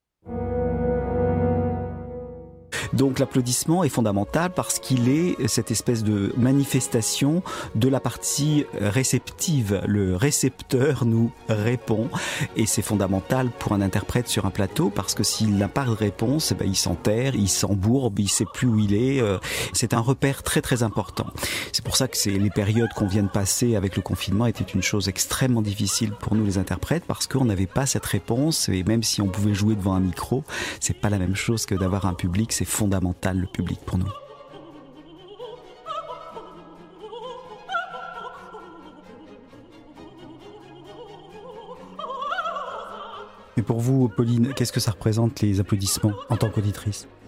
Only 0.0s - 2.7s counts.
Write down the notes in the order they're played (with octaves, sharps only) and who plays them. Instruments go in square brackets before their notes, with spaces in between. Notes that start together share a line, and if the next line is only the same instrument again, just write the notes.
[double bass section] F#1 C2 E3 A#3 B3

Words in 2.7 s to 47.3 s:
Donc l'applaudissement est fondamental parce qu'il est cette espèce de manifestation de la partie réceptive. Le récepteur nous répond et c'est fondamental pour un interprète sur un plateau parce que s'il n'a pas de réponse, eh ben, il s'enterre, il s'embourbe, il sait plus où il est. Euh, c'est un repère très très important. C'est pour ça que c'est les périodes qu'on vient de passer avec le confinement étaient une chose extrêmement difficile pour nous les interprètes parce qu'on n'avait pas cette réponse et même si on pouvait jouer devant un micro, c'est pas la même chose que d'avoir un public. C'est fondamental le public pour nous. Et pour vous, Pauline, qu'est-ce que ça représente les applaudissements en tant qu'auditrice?